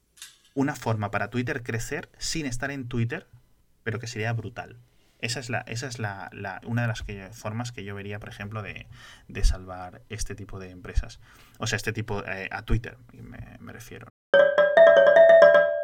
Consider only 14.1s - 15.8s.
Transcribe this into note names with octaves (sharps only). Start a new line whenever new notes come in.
C#5
D5
D5
E5
D5
C#5
D5
E5
E5
D5
D5